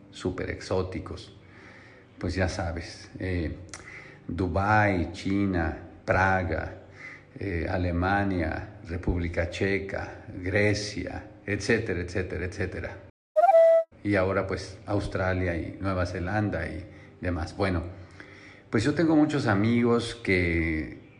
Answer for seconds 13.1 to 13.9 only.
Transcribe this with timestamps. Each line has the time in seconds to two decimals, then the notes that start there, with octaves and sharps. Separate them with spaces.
13.36 D#5
13.42 F5
13.47 G5
13.52 E5